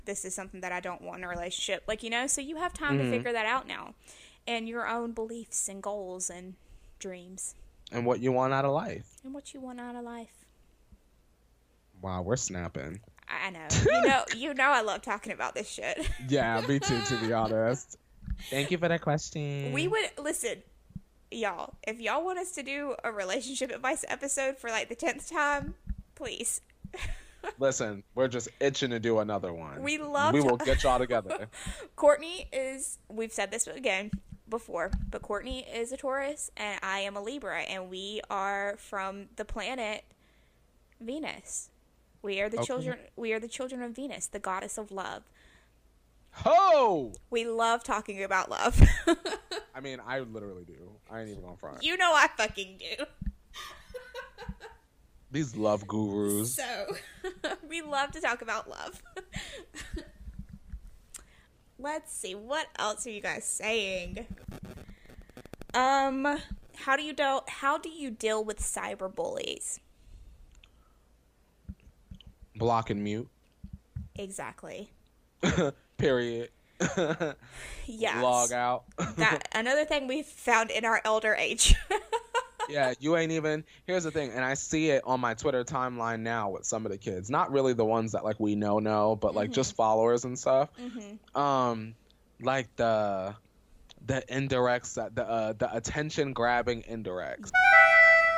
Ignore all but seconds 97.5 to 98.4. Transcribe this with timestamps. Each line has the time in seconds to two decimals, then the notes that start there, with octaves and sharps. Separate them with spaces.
97.54 F#5
97.63 G5
97.72 E5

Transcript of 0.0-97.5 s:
This is something that I don't want in a relationship. Like, you know, so you have time to mm-hmm. figure that out now and your own beliefs and goals and dreams And what you want out of life. and what you want out of life. Wow, we're snapping. I I know. You know, you know I love talking about this shit. Yeah, me too, to be honest. Thank you for that question. We would listen, y'all. If y'all want us to do a relationship advice episode for like the tenth time, please. Listen, we're just itching to do another one. We love We will get y'all together. Courtney is, we've said this again before, but Courtney is a Taurus and I am a Libra, and we are from the planet Venus. We are the Okay. children. We are the children of Venus, the goddess of love. Ho! We love talking about love. I mean, I literally do. I ain't even gonna front. you know I fucking do. These love gurus. So, we love to talk about love. Let's see, what else are you guys saying? Um, how do you deal how do you deal with cyber bullies? Block and mute. Exactly. Period. Yes. Log out. that another thing we found in our elder age. yeah, you ain't even. Here's the thing, and I see it on my Twitter timeline now with some of the kids. Not really the ones that like we know know, but like just followers and stuff. Um, like the the indirects that the uh, the attention grabbing indirects.